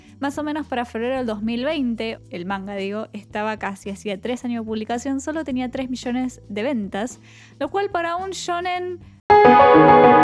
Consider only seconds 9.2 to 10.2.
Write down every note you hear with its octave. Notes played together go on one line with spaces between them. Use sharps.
G#4
B3
C#5
D#3
G#4
B3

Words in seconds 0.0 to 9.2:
más o menos para febrero del 2020, el manga, digo, estaba casi hacía tres años de publicación, solo tenía 3 millones de ventas, lo cual para un shonen